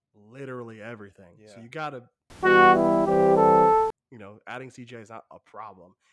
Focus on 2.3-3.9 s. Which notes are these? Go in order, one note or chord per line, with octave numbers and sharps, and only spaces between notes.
E3 G3 B3 F#4
E4
E3 G3 C4 G4
A4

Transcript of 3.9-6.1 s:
you know adding CGI is not a problem.